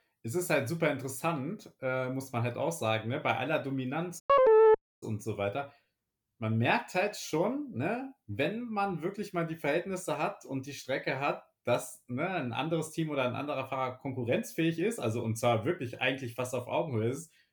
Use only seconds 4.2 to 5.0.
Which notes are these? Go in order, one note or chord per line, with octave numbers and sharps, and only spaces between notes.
C#5
C5
A4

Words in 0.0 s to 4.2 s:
es ist halt super interessant, äh, muss man halt auch sagen, ne, bei aller Dominanz